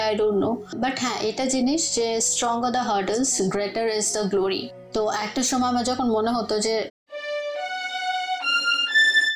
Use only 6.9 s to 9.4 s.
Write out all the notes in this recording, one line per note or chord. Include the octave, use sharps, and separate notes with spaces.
D5
F#5
F6
A6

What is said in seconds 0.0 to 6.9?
আই ডোন্ট নো বাট হ্যাঁ এটা জিনিস যে stronger the hurdles greater is the glory তো একটা সময় আমার যখন মনে হতো যে,